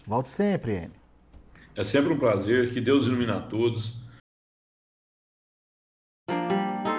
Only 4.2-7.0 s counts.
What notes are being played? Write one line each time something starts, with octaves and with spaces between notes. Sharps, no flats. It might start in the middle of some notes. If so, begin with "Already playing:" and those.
F3 A#3 D4
G3
D#4 A4 C5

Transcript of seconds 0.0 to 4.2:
Volte sempre, Enio. É sempre um prazer, que Deus ilumine a todos.